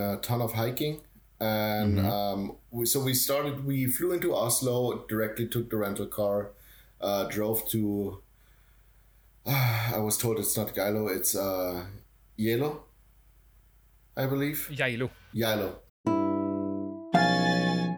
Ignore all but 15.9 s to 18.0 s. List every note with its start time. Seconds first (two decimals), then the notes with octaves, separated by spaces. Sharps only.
16.07 G2 E4
17.14 B1 F3 C#4 F5 G#5 A6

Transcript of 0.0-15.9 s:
a ton of hiking, and um, we, so we started. We flew into Oslo directly, took the rental car, uh, drove to. I was told it's not Geilo, it's uh, Yelo, I believe. Geilo. Yalo.